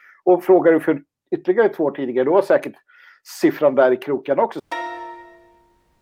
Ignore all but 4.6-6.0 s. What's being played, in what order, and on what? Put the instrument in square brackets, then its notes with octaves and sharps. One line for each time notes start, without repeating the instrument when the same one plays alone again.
[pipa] F4 A#4 E5 A#5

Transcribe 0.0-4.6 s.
Och frågar du för ytterligare två år tidigare, då var säkert siffran där i krokarna också.